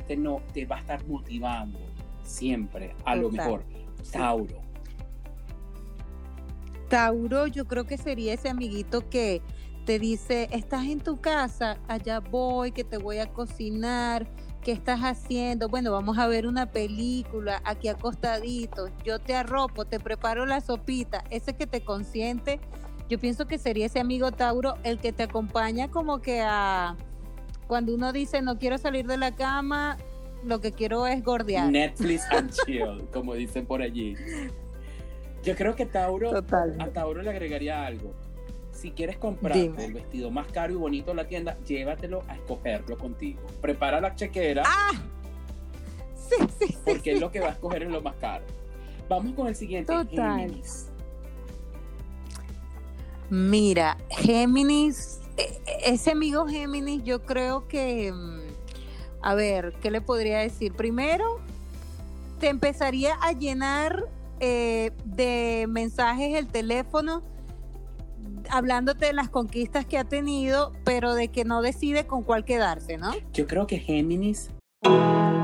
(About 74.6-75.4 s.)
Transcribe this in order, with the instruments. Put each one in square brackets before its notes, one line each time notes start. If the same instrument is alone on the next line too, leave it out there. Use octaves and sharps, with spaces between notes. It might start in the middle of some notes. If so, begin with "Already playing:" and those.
[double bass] B2 E3 [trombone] G#3 [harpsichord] A3 B3 F#4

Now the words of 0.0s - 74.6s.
este no, te va a estar motivando siempre a lo mejor. Sí. Tauro. Yo creo que sería ese amiguito que te dice, estás en tu casa, allá voy, que te voy a cocinar, ¿qué estás haciendo? Bueno, vamos a ver una película aquí acostadito, yo te arropo, te preparo la sopita, ese que te consiente, yo pienso que sería ese amigo Tauro el que te acompaña como que a cuando uno dice no quiero salir de la cama, lo que quiero es gordear. Netflix and chill, como dicen por allí. Yo creo que Tauro, Total. a Tauro le agregaría algo. Si quieres comprar el vestido más caro y bonito de la tienda, llévatelo a escogerlo contigo. Prepara la chequera Ah, sí, sí, sí. porque es lo que va a escoger en lo más caro. Vamos con el siguiente. Total. Géminis. Mira, Géminis, eh, ese amigo Géminis, yo creo que, mm, a ver, ¿qué le podría decir? Primero, te empezaría a llenar eh, de mensajes el teléfono, hablándote de las conquistas que ha tenido, pero de que no decide con cuál quedarse, ¿no? Yo creo que Géminis